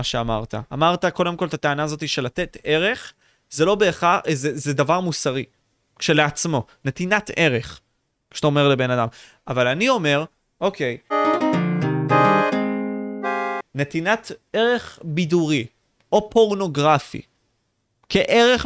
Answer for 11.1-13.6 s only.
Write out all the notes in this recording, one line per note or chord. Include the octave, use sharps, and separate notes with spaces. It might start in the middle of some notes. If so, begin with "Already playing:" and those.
Already playing: D4 G#4 D#5
D#4
F4
C4 D#4
D3 F3
C3 D#3
C3 D#3 D4 G#4 C5 D#5 G#5
D#3 G3
G#3 C4
G4 C5 F5 G#5